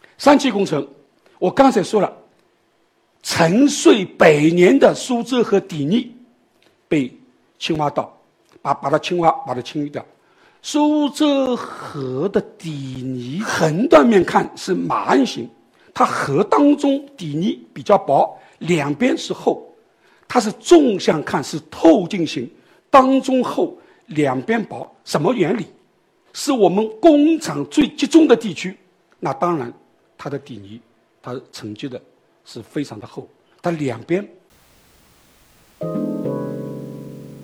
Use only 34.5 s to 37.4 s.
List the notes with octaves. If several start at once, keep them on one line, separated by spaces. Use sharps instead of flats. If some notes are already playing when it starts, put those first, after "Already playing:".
E3 D4 F#4 A4 C5 D#5
G#3 A3 B3 D4 D#4
C#3 C#4 G4 A4 B4 C#5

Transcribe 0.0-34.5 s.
三期工程，我刚才说了。沉睡百年的苏州河底泥被青蛙到，把把它青蛙把它清理掉。苏州河的底泥横断面看是马鞍形，它河当中底泥比较薄，两边是厚；它是纵向看是透镜形，当中厚，两边薄。什么原理？是我们工厂最集中的地区，那当然它的底泥它沉积的。是非常的厚，它两边